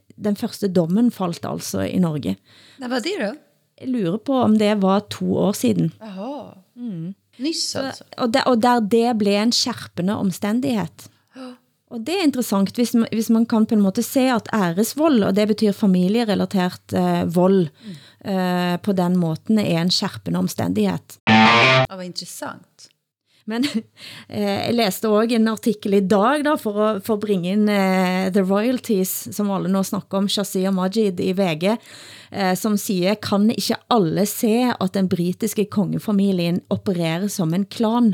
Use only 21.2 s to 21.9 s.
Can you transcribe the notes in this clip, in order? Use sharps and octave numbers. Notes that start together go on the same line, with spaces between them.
A2
A#2
C3